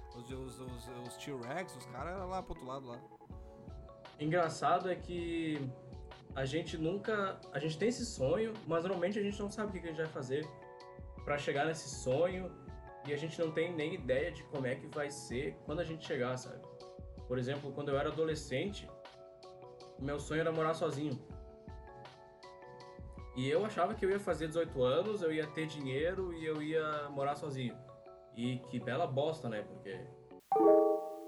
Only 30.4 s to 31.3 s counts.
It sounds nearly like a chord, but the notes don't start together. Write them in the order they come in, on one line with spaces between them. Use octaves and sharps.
G5 A4 E4 G#4 D#5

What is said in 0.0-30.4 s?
Os, os, os, os T-Rex, os caras eram lá pro outro lado lá. Engraçado é que a gente nunca. A gente tem esse sonho, mas normalmente a gente não sabe o que a gente vai fazer pra chegar nesse sonho e a gente não tem nem ideia de como é que vai ser quando a gente chegar, sabe? Por exemplo, quando eu era adolescente, meu sonho era morar sozinho. E eu achava que eu ia fazer 18 anos, eu ia ter dinheiro e eu ia morar sozinho. E que bela bosta, né? Porque